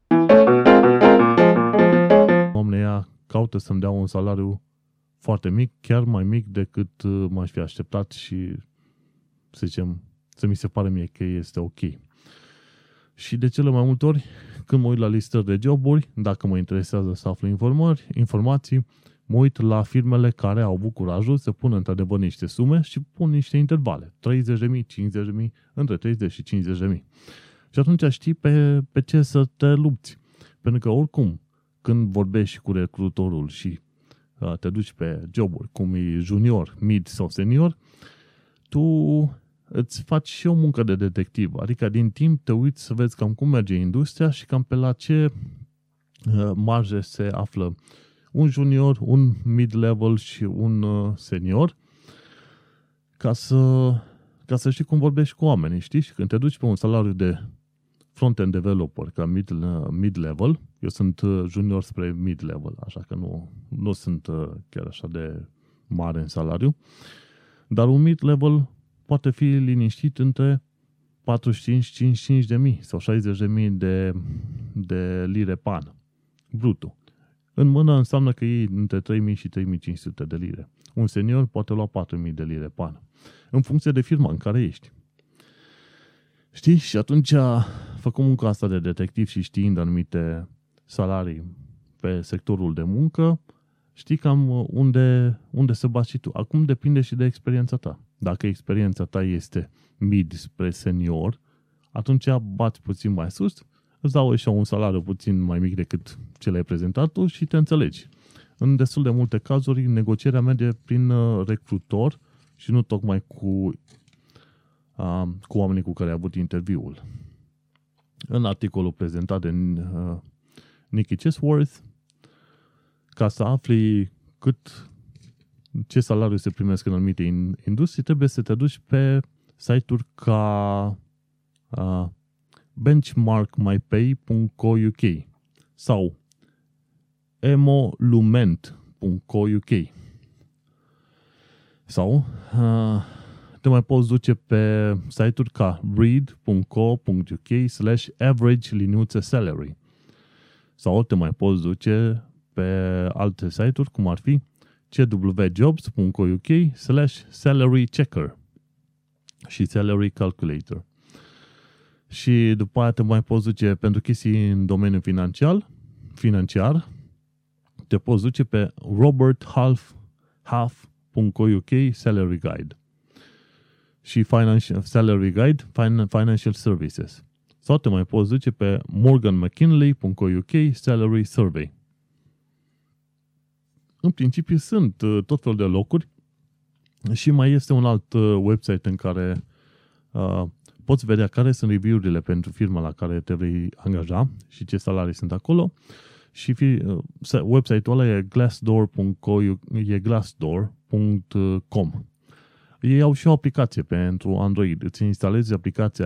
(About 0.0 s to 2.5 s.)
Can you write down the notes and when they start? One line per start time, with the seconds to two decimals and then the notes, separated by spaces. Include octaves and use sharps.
0.11 E3
0.29 A3 C#4
0.47 B2
0.65 G#3 C4 F4 A#4
0.83 B2
1.01 G#3 C4 F4 A#4
1.19 A#2
1.37 F3 G#3
1.56 A#2
1.73 G#3
1.79 F3
1.92 F3
2.10 G#3 C#4
2.28 F3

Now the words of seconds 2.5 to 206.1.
omul ea caută să-mi dea un salariu foarte mic, chiar mai mic decât uh, m-aș fi așteptat și să zicem, să mi se pare mie că este ok. Și de cele mai multe ori, când mă uit la listări de joburi, dacă mă interesează să aflu informări, informații, mă uit la firmele care au avut curajul să pună într-adevăr niște sume și pun niște intervale. 30.000, 50.000, între 30 și 50.000. Și atunci știi pe, pe ce să te lupți. Pentru că oricum, când vorbești cu recrutorul și uh, te duci pe joburi, cum e junior, mid sau senior, tu îți faci și o muncă de detectiv. Adică din timp te uiți să vezi cam cum merge industria și cam pe la ce uh, marge se află un junior, un mid-level și un uh, senior ca să, ca să știi cum vorbești cu oamenii, știi? Și când te duci pe un salariu de front-end developer ca mid, uh, mid-level, eu sunt junior spre mid-level, așa că nu, nu sunt chiar așa de mare în salariu, dar un mid-level poate fi liniștit între 45-55 de mii sau 60 de mii de, de lire pan, brutul. În mână înseamnă că e între 3000 și 3500 de lire. Un senior poate lua 4000 de lire pan, în funcție de firma în care ești. Știi? Și atunci, făcând munca asta de detectiv și știind anumite salarii pe sectorul de muncă, știi cam unde, unde să bați și tu. Acum depinde și de experiența ta. Dacă experiența ta este mid spre senior, atunci bați puțin mai sus, îți dau așa un salariu puțin mai mic decât ce le-ai prezentat tu și te înțelegi. În destul de multe cazuri, negocierea merge prin uh, recrutor și nu tocmai cu, uh, cu oamenii cu care ai avut interviul. În articolul prezentat de uh, Nicky Chesworth, ca să afli cât ce salariu se primesc în anumite industrii, trebuie să te duci pe site-uri ca uh, benchmarkmypay.co.uk sau emolument.co.uk sau uh, te mai poți duce pe site-uri ca read.co.uk slash average liniuțe salary sau te mai poți duce pe alte site-uri cum ar fi cwjobs.co.uk slash salary checker și salary calculator. Și după aia te mai poți duce pentru chestii în domeniul financiar, financiar te poți duce pe roberthalf.co.uk salary guide și financial, salary guide financial services. Sau te mai poți duce pe morganmckinley.co.uk salary survey în principiu sunt uh, tot felul de locuri și mai este un alt uh, website în care uh, poți vedea care sunt review-urile pentru firma la care te vei angaja și ce salarii sunt acolo. Și fi, uh, website-ul ăla e glassdoor.co, e glassdoor.com. Ei au și o aplicație pentru Android. Îți instalezi aplicația